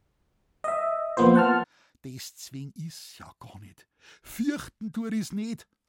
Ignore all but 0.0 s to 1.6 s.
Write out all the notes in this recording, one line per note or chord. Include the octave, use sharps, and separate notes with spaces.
D#5 E5
F3 A#3 B3 F4 C5
F#5 A5 F6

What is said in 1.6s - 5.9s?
Das zwing is ja gar nicht. Fürchten tu is nicht.